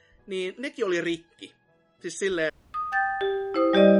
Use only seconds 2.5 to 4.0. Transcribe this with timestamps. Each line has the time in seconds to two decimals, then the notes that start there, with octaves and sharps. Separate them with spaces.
2.74 D#6
2.92 G5 G6 A6
3.21 G4
3.54 E4 C5 D#6
3.73 G3 G4 D5 D#5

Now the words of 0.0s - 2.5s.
niin nekin oli rikki. Siis silleen,